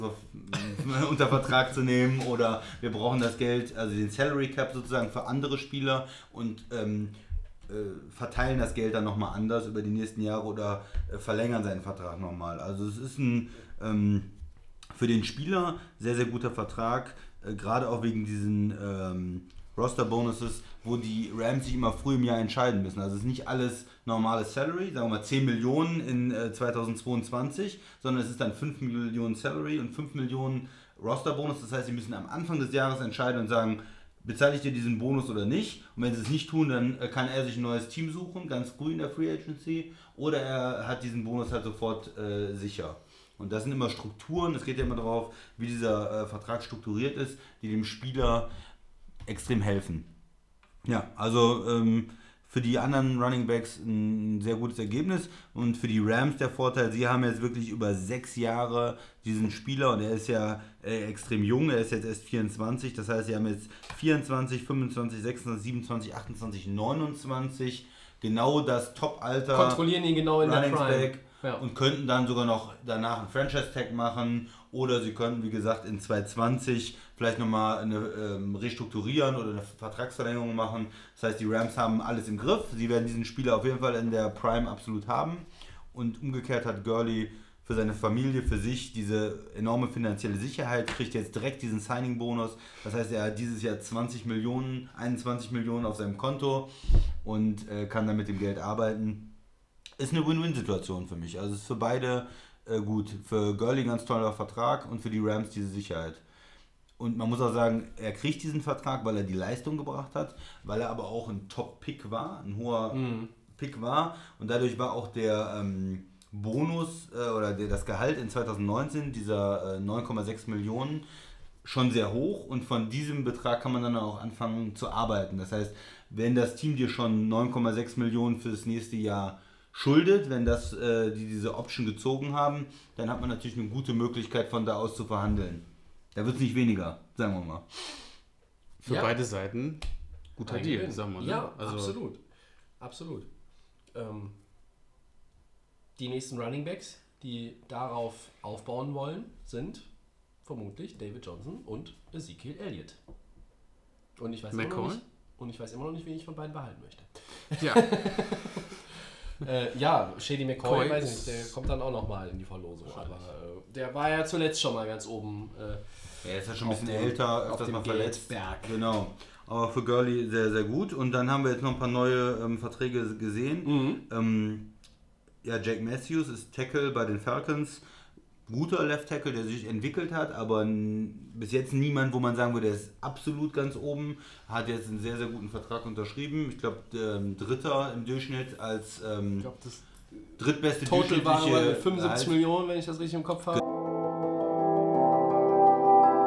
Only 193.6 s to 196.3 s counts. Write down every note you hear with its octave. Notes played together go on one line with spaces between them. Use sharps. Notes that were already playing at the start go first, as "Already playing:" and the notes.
Already playing: E3 C4
A4
A4
E3
E3
G3
E4
G3
C3
G4
G3
G4
G4
G4
E4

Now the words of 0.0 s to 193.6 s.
verf- unter Vertrag zu nehmen oder wir brauchen das Geld, also den Salary Cap sozusagen für andere Spieler und ähm, äh, verteilen das Geld dann nochmal anders über die nächsten Jahre oder äh, verlängern seinen Vertrag nochmal. Also es ist ein ähm, für den Spieler sehr, sehr guter Vertrag, äh, gerade auch wegen diesen ähm, Roster-Bonuses, wo die Rams sich immer früh im Jahr entscheiden müssen. Also es ist nicht alles normales Salary, sagen wir mal 10 Millionen in äh, 2022, sondern es ist dann 5 Millionen Salary und 5 Millionen Roster-Bonus. Das heißt, sie müssen am Anfang des Jahres entscheiden und sagen, bezahle ich dir diesen Bonus oder nicht? Und wenn sie es nicht tun, dann äh, kann er sich ein neues Team suchen, ganz früh in der Free Agency, oder er hat diesen Bonus halt sofort äh, sicher. Und das sind immer Strukturen, es geht ja immer darauf, wie dieser äh, Vertrag strukturiert ist, die dem Spieler extrem helfen. Ja, also ähm, für die anderen Running Backs ein sehr gutes Ergebnis und für die Rams der Vorteil, sie haben jetzt wirklich über sechs Jahre diesen Spieler und er ist ja äh, extrem jung, er ist jetzt erst 24, das heißt, sie haben jetzt 24, 25, 26, 27, 28, 29, genau das Top-Alter. Kontrollieren ihn genau in der Running Prime. Back Ja. und könnten dann sogar noch danach einen Franchise-Tag machen oder sie könnten, wie gesagt, in 2020 vielleicht nochmal eine ähm, restrukturieren oder eine Vertragsverlängerung machen. Das heißt, die Rams haben alles im Griff. Sie werden diesen Spieler auf jeden Fall in der Prime absolut haben. Und umgekehrt hat Gurley für seine Familie, für sich diese enorme finanzielle Sicherheit, kriegt jetzt direkt diesen Signing-Bonus. Das heißt, er hat dieses Jahr 20 Millionen, 21 Millionen auf seinem Konto und äh, kann dann mit dem Geld arbeiten ist eine Win-Win-Situation für mich. Also es ist für beide äh, gut. Für Gurley ein ganz toller Vertrag und für die Rams diese Sicherheit. Und man muss auch sagen, er kriegt diesen Vertrag, weil er die Leistung gebracht hat, weil er aber auch ein Top-Pick war, ein hoher Pick war. Und dadurch war auch der ähm, Bonus äh, oder der, das Gehalt in 2019, dieser äh, 9,6 Millionen, schon sehr hoch und von diesem Betrag kann man dann auch anfangen zu arbeiten. Das heißt, wenn das Team dir schon 9,6 Millionen für das nächste Jahr schuldet, wenn das äh, die diese Option gezogen haben, dann hat man natürlich eine gute Möglichkeit von da aus zu verhandeln. Da wird es nicht weniger, sagen wir mal. Für Ja. beide Seiten guter Deal, sagen wir. Ne? Ja, also, absolut. Absolut. Ähm, die nächsten Running Backs, die darauf aufbauen wollen, sind vermutlich David Johnson und Ezekiel Elliott. Und ich weiß, immer noch nicht, und ich weiß immer noch nicht, wen ich von beiden behalten möchte. Ja, Äh, ja, Shady McCoy, Coy weiß nicht, der kommt dann auch nochmal in die Verlosung. Aber äh, der war ja zuletzt schon mal ganz oben. Äh, Er ist ja schon ein bisschen dem- älter, auf öfters dem mal verletzt. Geldberg. Genau. Aber für Gurley sehr, sehr gut. Und dann haben wir jetzt noch ein paar neue ähm, Verträge gesehen. Mhm. Ähm, ja, Jake Matthews ist Tackle bei den Falcons. Guter Left Tackle, der sich entwickelt hat, aber bis jetzt niemand, wo man sagen würde, der ist absolut ganz oben. Hat jetzt einen sehr, sehr guten Vertrag unterschrieben. Ich glaube, ähm, Dritter im Durchschnitt als ähm, ich glaube, das drittbeste Total war aber mit 75 Gehalt. Millionen, wenn ich das richtig im Kopf habe.